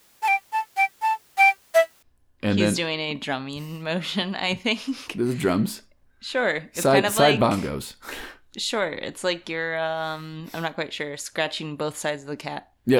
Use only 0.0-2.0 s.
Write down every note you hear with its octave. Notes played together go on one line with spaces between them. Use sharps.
A5
G5
A5
G5
A5
G5
E5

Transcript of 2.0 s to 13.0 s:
and He's then doing a drumming motion, I think. this is drums, Sure. It's side kind of like side like bongos. sure. It's like you're um I'm not quite sure, scratching both sides of the cat Yeah.